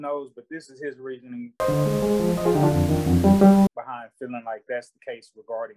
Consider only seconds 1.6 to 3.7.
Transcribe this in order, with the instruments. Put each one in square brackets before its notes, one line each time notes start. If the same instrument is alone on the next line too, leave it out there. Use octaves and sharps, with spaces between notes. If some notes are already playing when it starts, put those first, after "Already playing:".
Already playing: [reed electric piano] C5 D#5
D3
G#3
G#3
F3
F3 C5 D#5
F4 G#4
D3 D#4 G4
D4 F4
F2
D#3
F2
G3
G3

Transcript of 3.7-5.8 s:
behind feeling like that's the case regarding